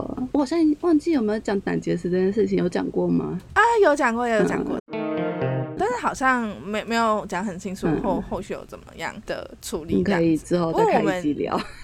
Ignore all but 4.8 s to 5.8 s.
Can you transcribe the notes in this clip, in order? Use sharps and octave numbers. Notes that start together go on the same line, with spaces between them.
D#3 A3
F3
C3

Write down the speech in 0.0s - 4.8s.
我好像忘记有没有讲胆结石这件事情，有讲过吗？啊，有讲过，也有讲过，嗯。